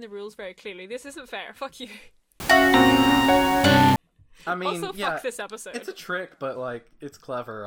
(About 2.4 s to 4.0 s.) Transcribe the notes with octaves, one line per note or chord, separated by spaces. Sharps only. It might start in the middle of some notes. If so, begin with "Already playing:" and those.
C#4 F#4 E5 F5
A#2 C4 A#5
C#5 F#5
G2 C3 D4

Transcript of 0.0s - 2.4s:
the rules very clearly. This isn't fair. Fuck you.